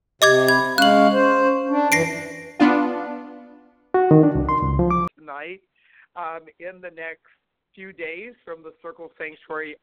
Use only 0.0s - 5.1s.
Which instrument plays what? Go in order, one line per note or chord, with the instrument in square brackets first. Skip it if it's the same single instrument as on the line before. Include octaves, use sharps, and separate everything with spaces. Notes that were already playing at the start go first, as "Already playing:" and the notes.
[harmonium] C3 [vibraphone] G4 [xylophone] D#5 D6 G#6
[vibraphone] B5 [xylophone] G#6
[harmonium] G#3 F5 [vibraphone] C#4 C#6 [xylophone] F#6 F#7
[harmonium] C5
D4
[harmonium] F#2 E3 [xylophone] A#6 C7 D7
[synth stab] B3 D4 F4
[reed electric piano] F#4
D#3
D4
C2
C6
C#2
F3
D6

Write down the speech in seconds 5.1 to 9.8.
tonight um, in the next few days from the Circle Sanctuary